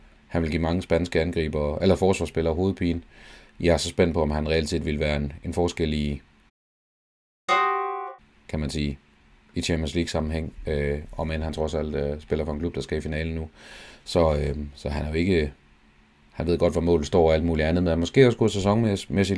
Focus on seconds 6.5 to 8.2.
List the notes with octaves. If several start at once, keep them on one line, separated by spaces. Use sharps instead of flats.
F#4 G4 C5 D#6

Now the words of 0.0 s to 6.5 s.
han vil give mange spanske angriber, eller forsvarsspillere hovedpine. Jeg er så spændt på, om han reelt set vil være en, en forskel i,